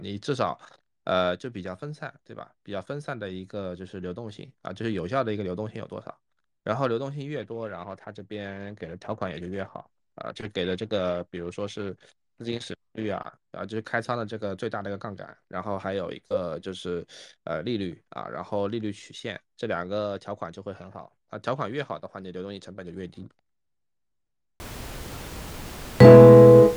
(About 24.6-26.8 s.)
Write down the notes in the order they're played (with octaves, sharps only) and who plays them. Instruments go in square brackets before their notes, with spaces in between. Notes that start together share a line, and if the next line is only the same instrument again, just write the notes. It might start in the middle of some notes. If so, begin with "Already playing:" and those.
[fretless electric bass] B2 [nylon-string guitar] G#3 A3 E4 [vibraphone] B4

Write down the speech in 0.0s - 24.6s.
你至少。呃，就比较分散，对吧？比较分散的一个就是流动性啊，就是有效的一个流动性有多少？然后流动性越多，然后他这边给的条款也就越好啊，就给的这个，比如说是资金使用率啊，啊，就是开仓的这个最大的一个杠杆，然后还有一个就是呃利率啊，然后利率曲线这两个条款就会很好啊，条款越好的话，你流动性成本就越低。